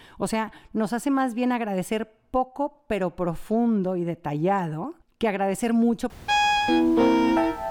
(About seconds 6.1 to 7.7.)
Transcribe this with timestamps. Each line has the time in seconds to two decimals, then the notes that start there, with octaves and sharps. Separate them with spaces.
6.28 G#5
6.68 B3 E4
6.97 A#3 C4 A#4
7.37 E5 G5 A5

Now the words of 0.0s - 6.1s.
O sea, nos hace más bien agradecer poco pero profundo y detallado que agradecer mucho